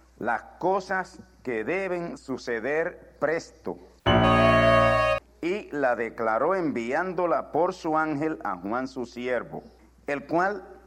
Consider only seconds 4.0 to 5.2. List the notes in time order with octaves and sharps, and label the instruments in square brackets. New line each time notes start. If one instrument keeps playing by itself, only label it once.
[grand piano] A#1 F#7 [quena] E5
[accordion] C#5 D#5